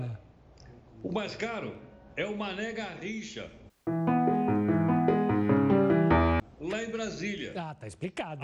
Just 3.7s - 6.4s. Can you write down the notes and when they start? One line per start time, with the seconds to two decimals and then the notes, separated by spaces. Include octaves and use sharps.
3.87 E3
4.07 B3
4.27 G#3
4.48 G#2
4.68 E3
4.88 B3
5.08 G#3
5.29 G#2
5.49 C#3
5.70 G3
5.90 E3
6.10 E2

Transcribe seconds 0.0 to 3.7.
É. O mais caro é o Mané Garrincha,